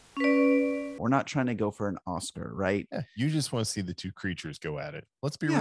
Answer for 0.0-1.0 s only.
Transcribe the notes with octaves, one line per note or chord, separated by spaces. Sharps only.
C#4 B4 D5